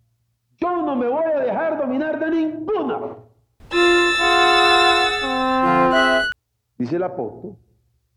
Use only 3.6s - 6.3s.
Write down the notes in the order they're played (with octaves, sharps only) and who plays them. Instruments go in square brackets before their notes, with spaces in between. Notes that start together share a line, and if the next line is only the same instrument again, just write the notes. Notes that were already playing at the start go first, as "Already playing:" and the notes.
[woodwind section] F4 [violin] E6 A6
[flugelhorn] F4 [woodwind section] G#4 F#5
[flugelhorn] C4
[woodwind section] D3 F3 F4
[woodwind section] F4 G#4 E5 [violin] F#6